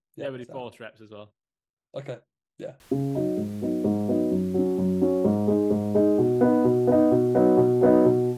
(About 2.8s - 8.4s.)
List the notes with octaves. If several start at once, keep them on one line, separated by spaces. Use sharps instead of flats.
C#3
F#3 D#4
G#2
F#3 B3 D#4
G#2
F#3 B3 D#4
F#2
F#3 C#4
F#2
F#3 C#4
G#2
G#3 D#4
G#2
G#3 D#4
B2
B3 D#4
B2
B3 D#4
B2
F#3 B3 D#4
B2
F#3 B3 D#4
B2